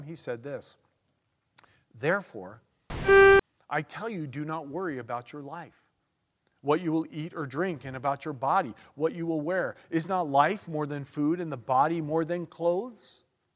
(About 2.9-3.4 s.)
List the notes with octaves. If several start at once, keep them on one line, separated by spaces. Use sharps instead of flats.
G4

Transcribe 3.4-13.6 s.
I tell you, do not worry about your life what you will eat or drink, and about your body, what you will wear. Is not life more than food, and the body more than clothes?